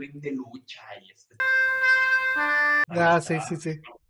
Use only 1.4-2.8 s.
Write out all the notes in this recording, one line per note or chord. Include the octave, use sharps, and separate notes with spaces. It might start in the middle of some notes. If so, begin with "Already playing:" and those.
Already playing: C5
C5
D4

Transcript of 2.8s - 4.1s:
ah, sí, sí, sí.